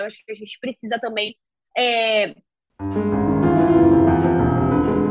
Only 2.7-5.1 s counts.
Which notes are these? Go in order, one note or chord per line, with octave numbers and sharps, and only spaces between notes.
G2
G#3
A1
D#3
E2 F4
E3 E4
F4
F#1
C3
E2
F3
E1
C3
D3 B4
G#3